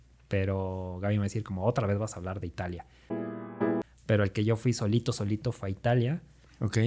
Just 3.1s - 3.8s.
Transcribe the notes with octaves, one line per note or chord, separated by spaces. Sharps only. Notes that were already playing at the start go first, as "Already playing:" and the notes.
Already playing: A#2 G3 B3 E4 G#4
A#2 G3 B3 E4 G#4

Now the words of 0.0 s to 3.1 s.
pero Gaby me va a decir como otra vez vas a hablar de Italia.